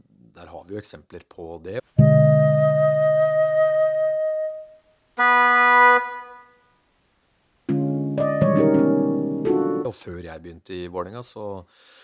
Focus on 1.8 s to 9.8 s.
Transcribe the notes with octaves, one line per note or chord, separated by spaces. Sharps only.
B2 D3 G#3 D#5
B3 B4
D3 G#3 C#4 F4
D5 D#5
B2 D#3 E3 G3 G#3 C#5
C#4 D#4 G4 A#4
B3 C#4
D4 F4 F#4 A4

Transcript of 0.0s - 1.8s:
der har vi jo eksempler på det.